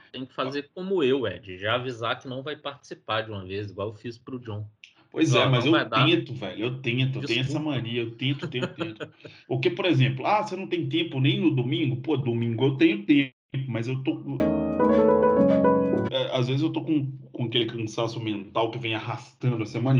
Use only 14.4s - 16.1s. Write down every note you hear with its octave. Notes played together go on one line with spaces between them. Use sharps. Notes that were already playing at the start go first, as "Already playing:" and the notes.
Already playing: E2 D#3 A3 C#4 D#5
D#2 D#3 A3 B4
C#5
A4
B4
B4
F#2 C#3 G#3 C#4 C#5
D#5
B4
A2 F#3